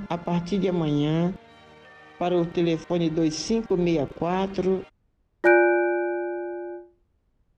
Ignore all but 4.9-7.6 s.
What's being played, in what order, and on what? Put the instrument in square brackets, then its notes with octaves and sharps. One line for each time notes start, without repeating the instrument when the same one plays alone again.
[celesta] F4 D5 G#5 F#6 G6 D7